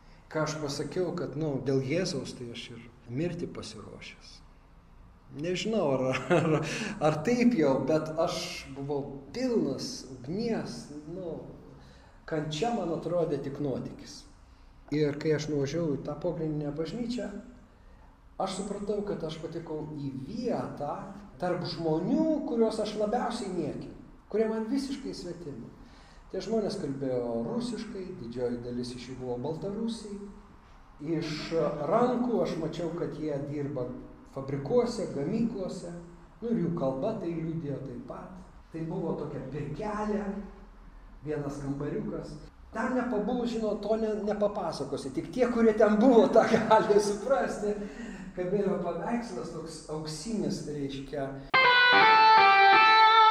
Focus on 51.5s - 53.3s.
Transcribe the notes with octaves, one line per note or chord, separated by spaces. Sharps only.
C5
B4
G4
A4
G4
A4